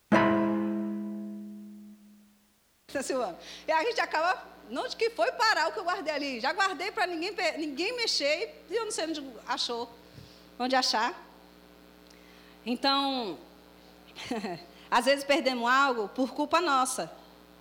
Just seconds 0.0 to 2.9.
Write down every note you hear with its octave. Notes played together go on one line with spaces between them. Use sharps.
G#3 E4 C5 B5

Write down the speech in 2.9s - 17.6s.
Silvana? E a gente acaba, onde que foi parar o que eu guardei ali? Já guardei para ninguém, ninguém mexer e eu não sei onde achou, onde achar. Então, Às vezes perdemos algo por culpa nossa.